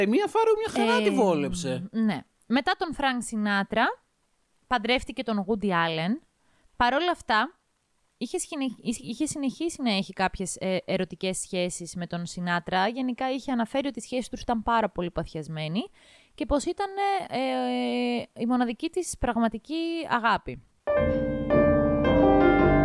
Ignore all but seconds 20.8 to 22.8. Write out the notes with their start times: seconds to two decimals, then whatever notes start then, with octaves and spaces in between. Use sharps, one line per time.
20.87 D5
20.97 F1 D#2 D3 C5
21.50 F1 D#2 D3 D5
22.04 G1 F2 D3 C5
22.23 G4
22.40 F4
22.59 G1 D3 F4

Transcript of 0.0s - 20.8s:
Η Μία Φάρο μια χαρά Ε, τη βόλεψε. Ναι. Μετά τον Φρανκ Σινάτρα, παντρεύτηκε τον Woody Allen. Παρ' όλα αυτά, είχε, συνε- είχε συνεχίσει να έχει κάποιες ε, ερωτικές σχέσεις με τον Σινάτρα. Γενικά είχε αναφέρει ότι οι σχέσεις τους ήταν πάρα πολύ παθιασμένες και πως ήταν ε, ε, η μοναδική της πραγματική αγάπη.